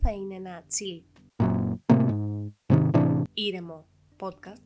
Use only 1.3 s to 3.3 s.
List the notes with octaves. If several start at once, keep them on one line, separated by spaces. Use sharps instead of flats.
F#1 F#2 A#2
A2 C3 A3 A#3
G#2
G#2 C3 D#3
A2 C3 E3 D4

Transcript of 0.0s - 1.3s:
θα είναι ένα chill